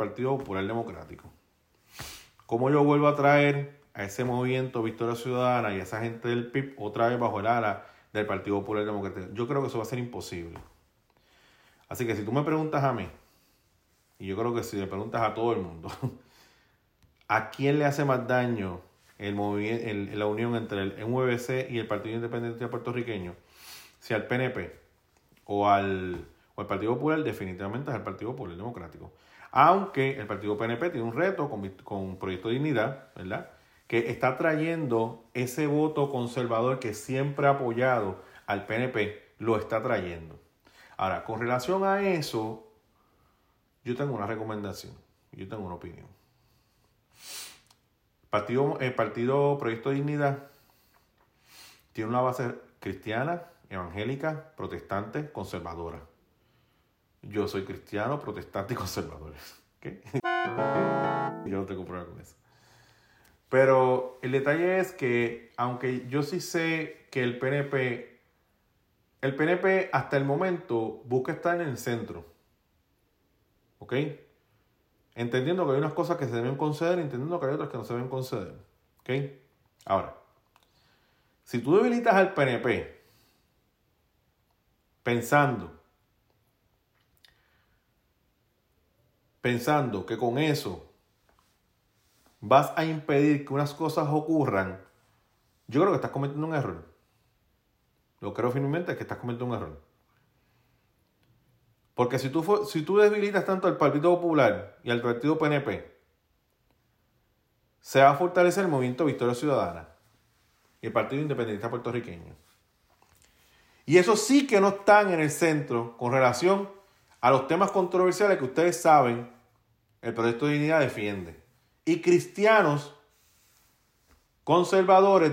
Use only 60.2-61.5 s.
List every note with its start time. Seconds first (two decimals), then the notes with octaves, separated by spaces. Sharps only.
60.24 F4 F#5
60.45 A#2 B3 G5
60.58 C#3 A3 C#4
60.75 E3 G3
61.04 A4 F#5